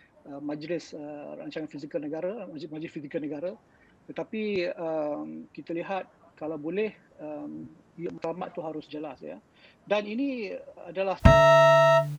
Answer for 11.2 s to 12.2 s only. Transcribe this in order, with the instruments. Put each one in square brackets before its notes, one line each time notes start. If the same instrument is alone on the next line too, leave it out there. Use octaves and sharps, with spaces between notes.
[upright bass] D3 [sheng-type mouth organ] E5 A#5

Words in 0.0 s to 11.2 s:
uh, Majlis uh, Rancangan Fizikal Negara, Majlis, Majlis Fizikal Negara, tetapi um, kita lihat kalau boleh um, ya, mutamat tu harus jelas ya. Dan ini adalah